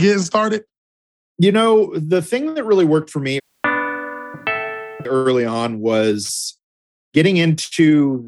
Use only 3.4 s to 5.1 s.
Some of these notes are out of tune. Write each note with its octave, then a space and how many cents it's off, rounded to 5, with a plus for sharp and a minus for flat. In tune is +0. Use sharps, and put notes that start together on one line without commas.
B3 +0 D4 -10
A4 +0 E5 +0 G5 -35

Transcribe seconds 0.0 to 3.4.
get started? You know, the thing that really worked for me